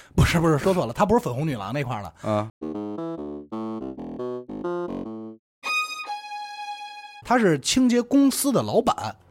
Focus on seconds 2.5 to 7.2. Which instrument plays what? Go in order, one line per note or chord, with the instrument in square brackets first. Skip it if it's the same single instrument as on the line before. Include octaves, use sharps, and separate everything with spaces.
[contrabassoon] D#2
G#2
E3
D2
A2
C2
E1
B2
G#1
F3
F#1
A2
[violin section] D#6
G#5